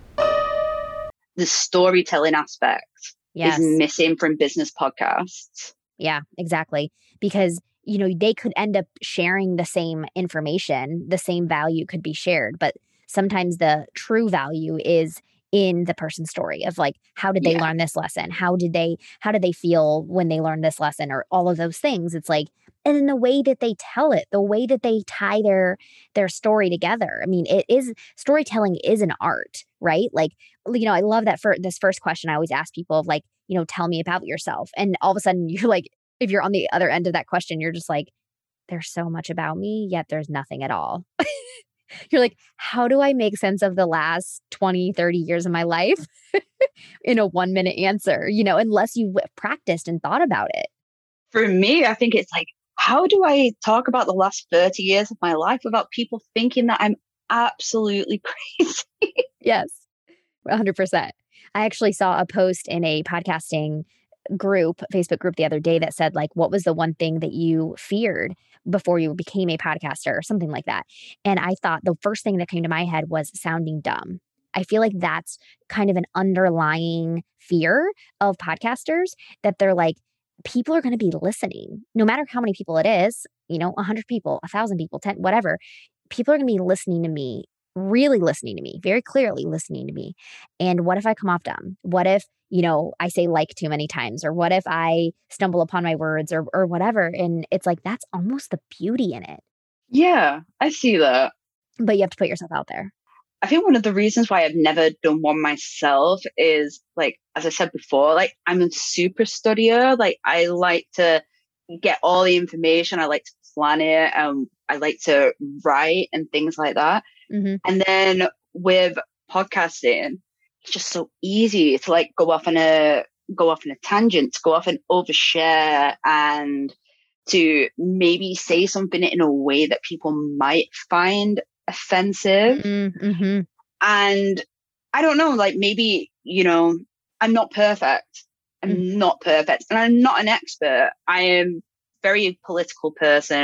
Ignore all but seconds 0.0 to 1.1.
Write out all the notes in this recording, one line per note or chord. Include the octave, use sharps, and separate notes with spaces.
D5 D#5 D#6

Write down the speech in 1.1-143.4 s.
the storytelling aspect yes. is missing from business podcasts. Yeah, exactly. Because you know, they could end up sharing the same information, the same value could be shared, but sometimes the true value is in the person's story of like how did they yeah. learn this lesson? How did they how did they feel when they learned this lesson? Or all of those things. It's like and in the way that they tell it the way that they tie their their story together. I mean it is storytelling is an art right? Like you know i love that for this first question i always ask people of like you know tell me about yourself. And all of a sudden you're like if you're on the other end of that question, you're just like, there's so much about me, yet there's nothing at all. you're like, how do I make sense of the last 20, 30 years of my life in a one minute answer? You know, unless you've practiced and thought about it. For me, I think it's like, how do I talk about the last 30 years of my life without people thinking that I'm absolutely crazy? yes, 100%. I actually saw a post in a podcasting group, Facebook group the other day that said, like, what was the one thing that you feared before you became a podcaster or something like that? And I thought the first thing that came to my head was sounding dumb. I feel like that's kind of an underlying fear of podcasters that they're like, people are going to be listening, no matter how many people it is, you know, 100 people, 1,000 people, 10, whatever. People are going to be listening to me really listening to me, very clearly listening to me. And what if I come off dumb? What if you know, I say like too many times, or what if I stumble upon my words or or whatever. And it's like that's almost the beauty in it. Yeah, I see that. But you have to put yourself out there. I think one of the reasons why I've never done one myself is like, as I said before, like I'm a super studier. Like I like to get all the information. I like to plan it. Um, I like to write and things like that. Mm-hmm. And then with podcasting, it's just so easy to like go off on a go off on a tangent, to go off and overshare and to maybe say something in a way that people might find offensive. Mm-hmm. And I don't know, like maybe, you know, I'm not perfect. I'm mm-hmm. not perfect. And I'm not an expert. I am very political person.